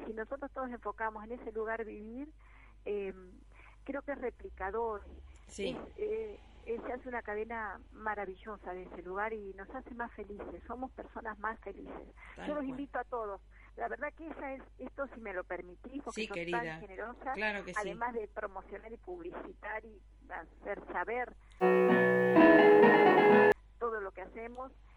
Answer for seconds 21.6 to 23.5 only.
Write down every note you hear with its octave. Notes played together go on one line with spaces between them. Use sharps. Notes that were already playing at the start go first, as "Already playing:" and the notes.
Already playing: F#3 B3 F#4
B2 F#3 B3
E2 D#3 G#3 B3 E4
G#4
E2 D#3 G#3 B3 A#4
G#4
F#4
G#4
B2 G#3 B3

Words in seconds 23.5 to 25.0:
todo lo que hacemos,